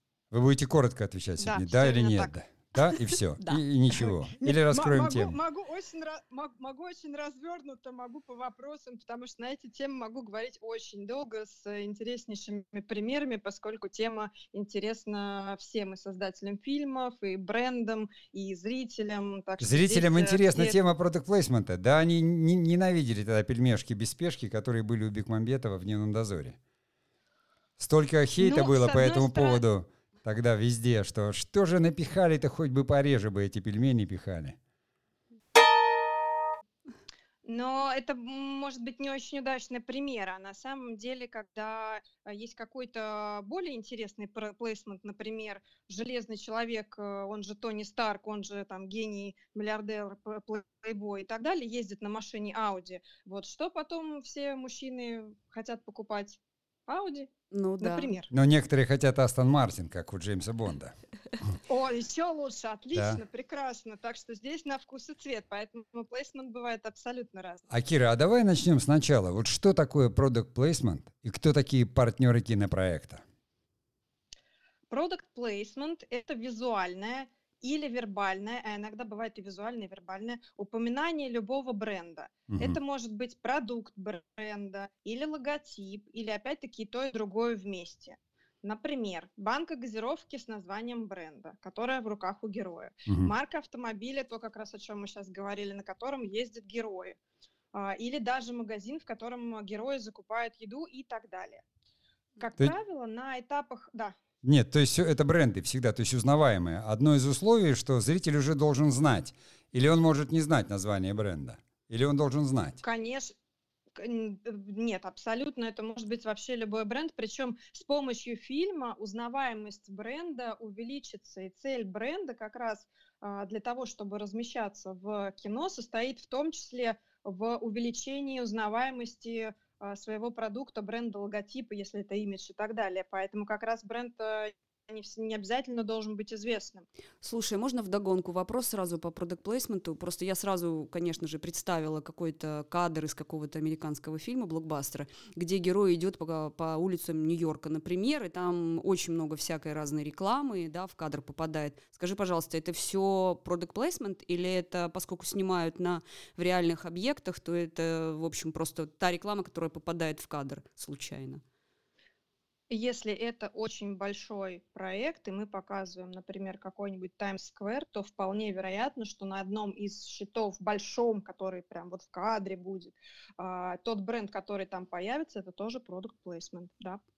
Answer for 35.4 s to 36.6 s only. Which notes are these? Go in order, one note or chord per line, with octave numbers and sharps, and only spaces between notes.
A#4 D#5 A5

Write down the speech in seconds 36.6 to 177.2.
Но это может быть не очень удачный пример, а на самом деле, когда а, есть какой-то более интересный плейсмент, например, «Железный человек», э, он же Тони Старк, он же там гений, миллиардер, плейбой и так далее, ездит на машине Audi. Вот что потом все мужчины хотят покупать? Audi? Ну да. Например. Но некоторые хотят Астон Мартин, как у Джеймса Бонда. О, еще лучше, отлично, да. прекрасно. Так что здесь на вкус и цвет, поэтому плейсмент бывает абсолютно разный. А Кира, а давай начнем сначала. Вот что такое продукт плейсмент и кто такие партнеры кинопроекта? Продукт плейсмент– это визуальная или вербальное, а иногда бывает и визуальное, и вербальное упоминание любого бренда. Угу. Это может быть продукт бренда, или логотип, или опять-таки то и другое вместе. Например, банка газировки с названием бренда, которая в руках у героя. Угу. Марка автомобиля, то как раз о чем мы сейчас говорили, на котором ездят герои. А, или даже магазин, в котором герои закупают еду и так далее. Как Ты... правило, на этапах... Да. Нет, то есть это бренды всегда, то есть узнаваемые. Одно из условий, что зритель уже должен знать. Или он может не знать название бренда. Или он должен знать. Конечно. Нет, абсолютно. Это может быть вообще любой бренд. Причем с помощью фильма узнаваемость бренда увеличится. И цель бренда как раз а, для того, чтобы размещаться в кино, состоит в том числе в увеличении узнаваемости своего продукта, бренда, логотипа, если это имидж и так далее. Поэтому как раз бренд э, не, не обязательно должен быть известным. Слушай, можно вдогонку вопрос сразу по продукт плейсменту? Просто я сразу, конечно же, представила какой-то кадр из какого-то американского фильма, блокбастера, где герой идет по, по улицам Нью-Йорка, например, и там очень много всякой разной рекламы, да, в кадр попадает. Скажи, пожалуйста, это все продукт плейсмент или это, поскольку снимают на в реальных объектах, то это, в общем, просто та реклама, которая попадает в кадр случайно? Если это очень большой проект, и мы показываем, например, какой-нибудь Times Square, то вполне вероятно, что на одном из счетов большом, который прям вот в кадре будет, а, тот бренд, который там появится, это тоже продукт placement, да.